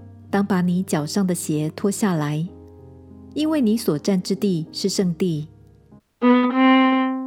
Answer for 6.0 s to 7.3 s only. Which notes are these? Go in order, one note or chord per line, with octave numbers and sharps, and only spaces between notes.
B3
C4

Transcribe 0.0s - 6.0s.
当把你脚上的鞋脱下来，因为你所站之地是圣地。”